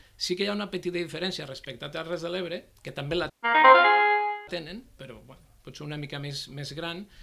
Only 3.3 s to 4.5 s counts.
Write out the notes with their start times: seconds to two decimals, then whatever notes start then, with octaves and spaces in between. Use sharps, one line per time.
3.44 A#3
3.54 D#4
3.64 C4
3.74 F4
3.84 G#4